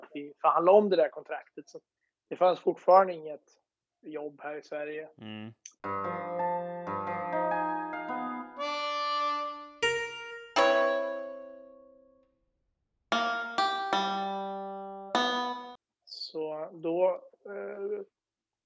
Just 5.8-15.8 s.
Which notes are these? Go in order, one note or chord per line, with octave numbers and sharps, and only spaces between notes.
G2
F3
A5
G2
F3
D#4
G#5
F5
B3
D4 D5
A#4
C4 E4 B4 C#5
A#3
G4
G3
B3